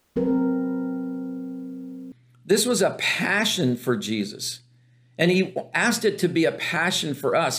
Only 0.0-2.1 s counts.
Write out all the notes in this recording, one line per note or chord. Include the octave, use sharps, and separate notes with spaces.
F#3 C4 A#4 B4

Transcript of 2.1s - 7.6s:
This was a passion for Jesus. And he asked it to be a passion for us.